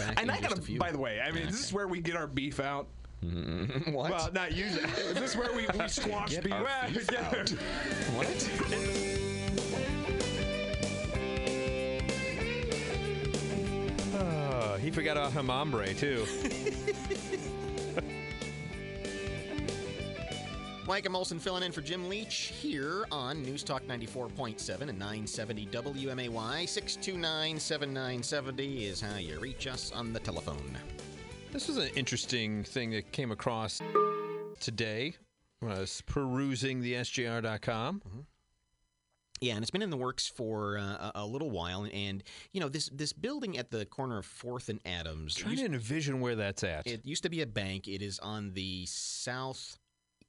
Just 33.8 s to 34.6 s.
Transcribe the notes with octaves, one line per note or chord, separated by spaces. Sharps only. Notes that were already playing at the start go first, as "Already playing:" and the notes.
Already playing: E3 G#3 D#4 A4
G#4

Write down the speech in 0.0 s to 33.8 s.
back. And in I gotta, by the way, I mean, this is where we get our beef out. what? Well, not usually. is this where we, we squash Get beef? our Well, beef yeah. out. What? Uh, he forgot about Hamambre, too. Mike and Molson filling in for Jim Leach here on News Talk 94.7 and 970 WMAY. 629 7970 is how you reach us on the telephone. This is an interesting thing that came across